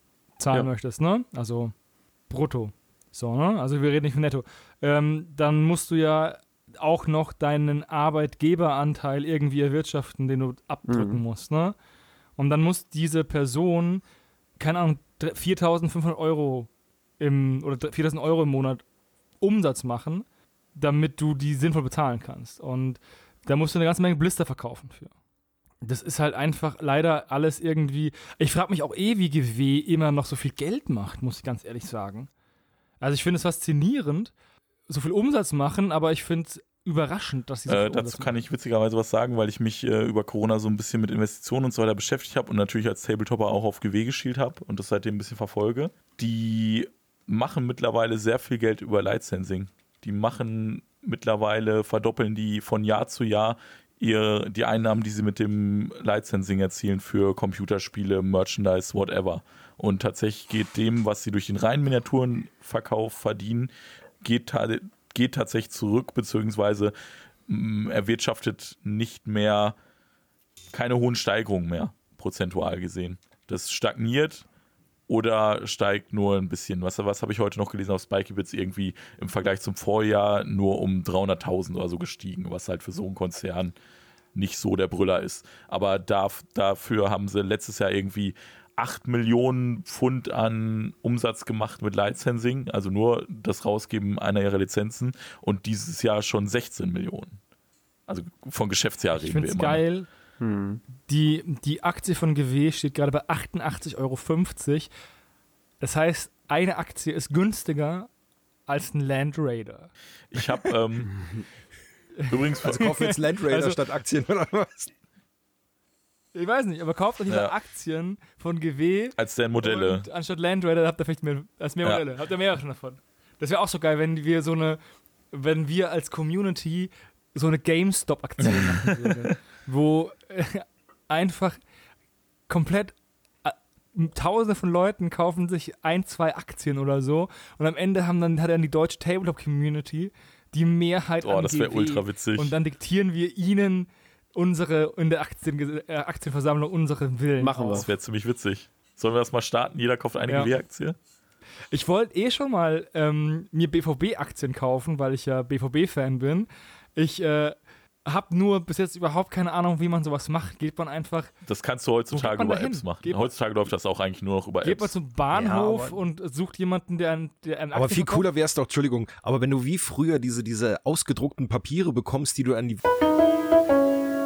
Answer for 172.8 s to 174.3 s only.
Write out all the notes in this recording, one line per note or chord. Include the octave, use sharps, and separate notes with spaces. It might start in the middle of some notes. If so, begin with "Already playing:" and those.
B4
D#4
E4
E4
C#4